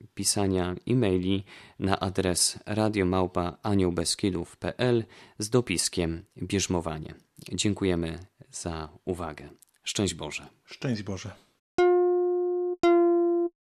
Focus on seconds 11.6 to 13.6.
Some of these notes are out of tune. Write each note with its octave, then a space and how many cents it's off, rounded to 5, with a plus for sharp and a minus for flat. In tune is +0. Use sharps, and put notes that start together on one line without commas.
F4 +35
F4 -25